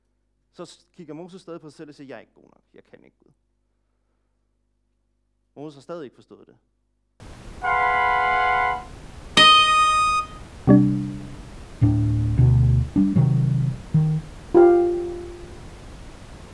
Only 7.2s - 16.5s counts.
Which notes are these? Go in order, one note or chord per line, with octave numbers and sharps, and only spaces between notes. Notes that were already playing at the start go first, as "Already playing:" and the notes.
G#4 B4 F5 F#5 B5 C6
D#5 D#6
C3 G3 D4
D1 A2 D4
D2 B2
G3 D4
C3 D#3 F#3
D#3
F4 G4 F5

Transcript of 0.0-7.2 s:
Så kigger Moses stadig på sig selv og siger, jeg er ikke god nok, jeg kan ikke Gud. Moses har stadig ikke forstået det.